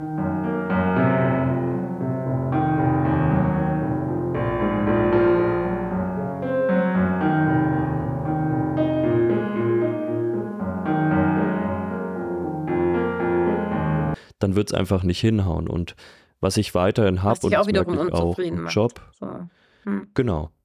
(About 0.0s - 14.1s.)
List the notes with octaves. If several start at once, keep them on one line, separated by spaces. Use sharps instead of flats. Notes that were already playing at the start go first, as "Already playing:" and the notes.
Already playing: D#3
F#2
A#3
F#2
C3
F1
F2
F#3
C3
F1
D#3
F1
D#2
F#3
D#3
F1
F3
A#1
G#2
A#1
F3
A#1
F#3
F#2
C#3
C4
F#3
F#2
D#3
F1
D#2
F1
D#3
F1
D#4
A#2
G#3
A#2
D#4
A#2
G#3
F#2
D#3
F#2
G#3
F#2
A#3
F2
D#3
F2
A#3
F2
G#3
D#2
C#3